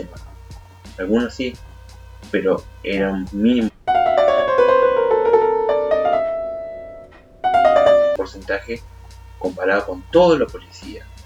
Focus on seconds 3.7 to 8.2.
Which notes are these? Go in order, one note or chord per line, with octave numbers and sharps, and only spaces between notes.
F#5
F5
E5
D5
C#5
C#5
C5
B4
C5
B4
A#4
A4
A#4
A4
A#4
D5
D#5
F5
E5
F#5
F5
D#5
D5
D5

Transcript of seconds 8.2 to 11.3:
porcentaje comparado con todos los policías,